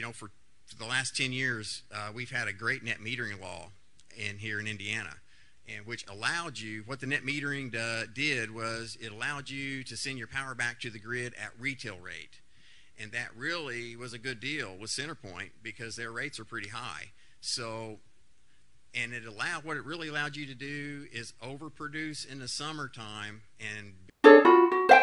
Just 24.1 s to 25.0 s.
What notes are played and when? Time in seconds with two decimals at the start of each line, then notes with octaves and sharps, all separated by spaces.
24.24 D4 G#4 A4 C#5
24.45 F4 F#4 B5
24.72 F#4
24.89 C5 F5 G5